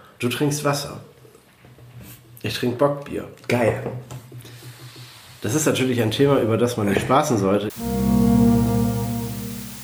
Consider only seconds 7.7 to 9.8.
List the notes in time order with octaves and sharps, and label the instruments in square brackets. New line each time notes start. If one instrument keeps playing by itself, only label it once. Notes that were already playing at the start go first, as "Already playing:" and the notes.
[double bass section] C2 A#2 A#3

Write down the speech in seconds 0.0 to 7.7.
Du trinkst Wasser. Ich trinke Bockbier. Geil. Das ist natürlich ein Thema, über das man nicht spaßen sollte.